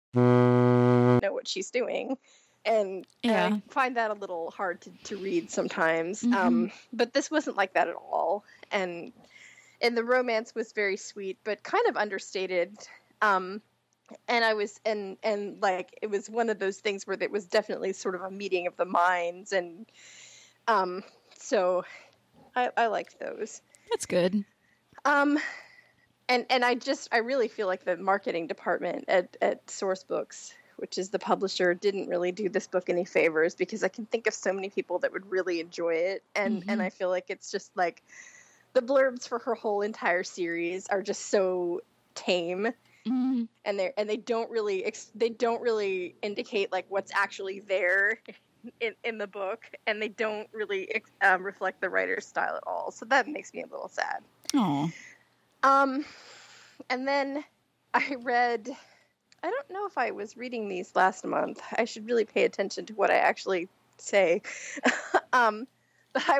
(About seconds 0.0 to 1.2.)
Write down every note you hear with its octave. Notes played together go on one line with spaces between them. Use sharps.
B2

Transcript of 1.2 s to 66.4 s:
know what she's doing and, Yeah. and I find that a little hard to, to read sometimes Mhm. um, but this wasn't like that at all and and the romance was very sweet but kind of understated um, and I was and and like it was one of those things where it was definitely sort of a meeting of the minds and um so I, I liked those That's good. um and and I just I really feel like the marketing department at at Sourcebooks which is the publisher didn't really do this book any favors because I can think of so many people that would really enjoy it and Mhm. and I feel like it's just like the blurbs for her whole entire series are just so tame Mhm. and they and they don't really ex- they don't really indicate like what's actually there in, in the book and they don't really ex- um, reflect the writer's style at all so that makes me a little sad Aw. um and then i read i don't know if i was reading these last month i should really pay attention to what i actually say um but i